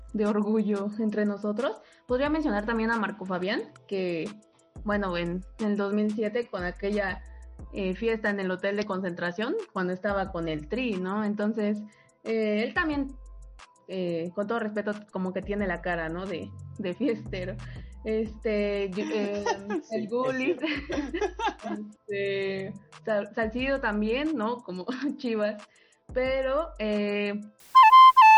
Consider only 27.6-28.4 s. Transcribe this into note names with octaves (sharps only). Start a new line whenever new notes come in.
C6
A5
C6
C6
A5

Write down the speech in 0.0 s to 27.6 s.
de orgullo entre nosotros. Podría mencionar también a Marco Fabián, que, bueno, en, el 2007 con aquella eh, fiesta en el hotel de concentración, cuando estaba con el Tri, ¿no? Entonces, eh, él también, eh, con todo respeto, como que tiene la cara, ¿no? De, de fiestero. Este, el Gullit, este, Salcido también, ¿no? Como Chivas. Pero eh,